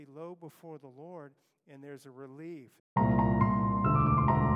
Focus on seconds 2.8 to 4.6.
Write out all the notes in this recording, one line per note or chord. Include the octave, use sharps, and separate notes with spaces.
C2 A#2 A#5
A#5
C2 A#2 C6
E1 D2 D3 E6
D6
D6
C6
E1 D2 D3 A#5